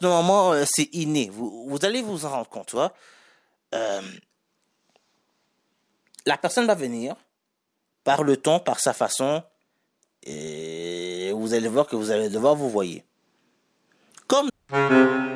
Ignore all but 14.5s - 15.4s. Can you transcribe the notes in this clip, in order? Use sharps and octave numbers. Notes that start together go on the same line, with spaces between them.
C#3
C3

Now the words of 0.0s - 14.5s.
normalement, euh, c'est inné. Vous, vous allez vous en rendre compte, tu vois. Euh, la personne va venir par le ton, par sa façon, et vous allez voir que vous allez devoir vous voyer. Comme